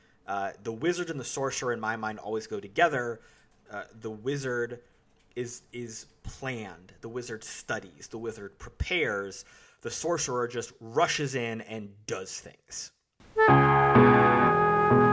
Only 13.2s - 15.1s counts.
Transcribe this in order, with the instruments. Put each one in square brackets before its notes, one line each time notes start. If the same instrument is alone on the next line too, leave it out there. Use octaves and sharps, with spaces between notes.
[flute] A4
[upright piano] C#2 [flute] G#4
[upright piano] B2 G#3
E1
B2 G#3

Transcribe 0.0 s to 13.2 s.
Uh, the wizard and the sorcerer, in my mind, always go together. Uh, the wizard is is planned. The wizard studies. The wizard prepares. The sorcerer just rushes in and does things.